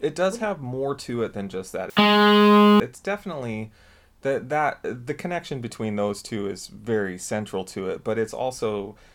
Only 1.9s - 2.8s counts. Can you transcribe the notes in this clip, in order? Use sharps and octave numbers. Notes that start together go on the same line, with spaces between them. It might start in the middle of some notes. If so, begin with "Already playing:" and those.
G#3